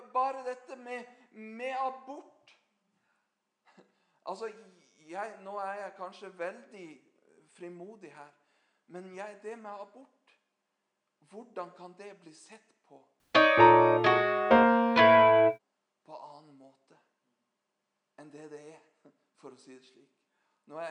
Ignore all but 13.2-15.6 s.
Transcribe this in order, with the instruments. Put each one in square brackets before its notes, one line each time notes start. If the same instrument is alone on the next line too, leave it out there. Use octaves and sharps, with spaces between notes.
[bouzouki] D#4 C#5 D5
[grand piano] A#2 A4 A#5
[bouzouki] G#3 F#4
[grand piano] A#3 C5
[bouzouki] A2 E4 B4